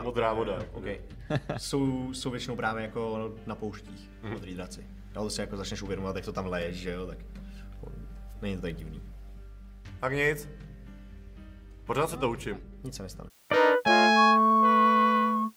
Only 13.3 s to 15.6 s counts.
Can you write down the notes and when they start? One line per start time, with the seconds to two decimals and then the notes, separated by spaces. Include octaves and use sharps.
13.51 D4 D#4 A#4 B4 D5 D#5
13.86 A3 F4 C#5 D#5 G#5
14.16 C#6
14.63 B4